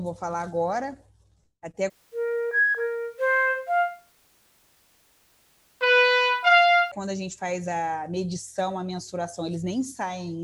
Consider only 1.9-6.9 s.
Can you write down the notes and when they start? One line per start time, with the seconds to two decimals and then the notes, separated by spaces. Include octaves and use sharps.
2.13 A#4
2.53 G#6
2.76 A#4
3.19 C5
3.68 F5
5.81 B4
6.44 F5